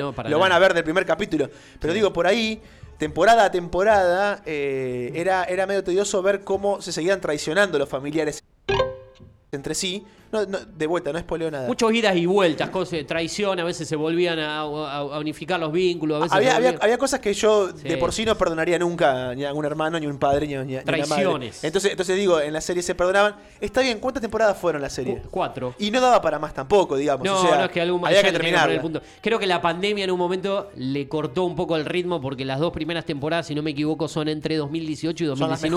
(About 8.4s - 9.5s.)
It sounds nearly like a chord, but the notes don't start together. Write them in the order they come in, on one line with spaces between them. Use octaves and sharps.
G4 G#5 A#5 B5 C5